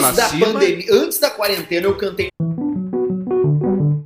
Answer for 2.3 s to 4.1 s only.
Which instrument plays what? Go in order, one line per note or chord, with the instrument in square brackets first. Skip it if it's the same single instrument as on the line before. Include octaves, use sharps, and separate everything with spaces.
[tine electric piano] E3
B3 D4
F#3
B3 F#4
F#3
B3 F#4
D3
G3 B3 F#4
D3